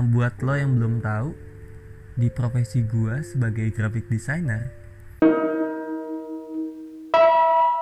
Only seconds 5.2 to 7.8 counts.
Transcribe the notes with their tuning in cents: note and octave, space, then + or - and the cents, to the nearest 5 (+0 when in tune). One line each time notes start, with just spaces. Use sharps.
D#4 +30 A#4 +10
E5 +0 B5 -35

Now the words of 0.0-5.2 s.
buat lo yang belum tahu di profesi gue sebagai graphic designer